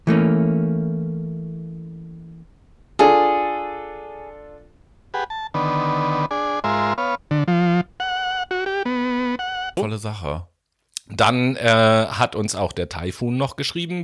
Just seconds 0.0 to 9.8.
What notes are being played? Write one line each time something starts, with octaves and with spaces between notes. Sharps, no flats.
E3 A3 A#3 C#4
D4 F4 G#4 A4
G4 G#4 B4 F#5
A5
D3 D#3 B3
D4 G#4
G#2 G#3 F4 A#4 E5 C6
B3 C#5 F5
D3
F3
F#5
F#4
G4
B3
F#5